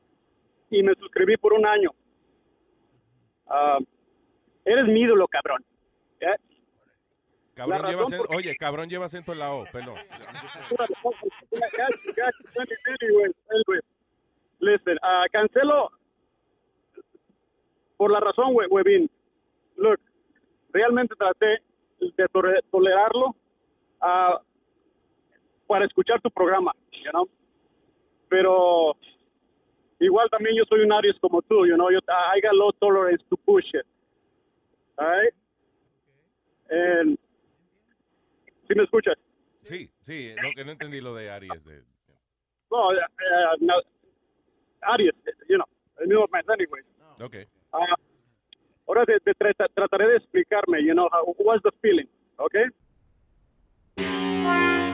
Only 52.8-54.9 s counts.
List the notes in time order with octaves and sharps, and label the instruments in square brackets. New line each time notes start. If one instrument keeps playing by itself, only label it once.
[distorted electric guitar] F#2 [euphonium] G4
[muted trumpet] F4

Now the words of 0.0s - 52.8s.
y me suscribí por un año. Ah, eres mi ídolo, cabrón. ¿Eh? Cabrón lleva acento, oye, cabrón lleva acento en la O, perdón. Listen, ah, cancelo por la razón, we- Webin. Look, realmente traté de tolerarlo ah, para escuchar tu programa, you know? Pero igual también yo soy un Aries como tú, you know? Yo, I got low tolerance to bullshit. All right? And, ¿Sí me escuchas? Sí, sí, no, que no entendí lo de Aries. De, No, eh, eh, no, Aries, you know, el mismo mes, anyway. ok. Ah, ahora te, te tra- trataré de explicarme, you know, how, what's the feeling, ¿ok?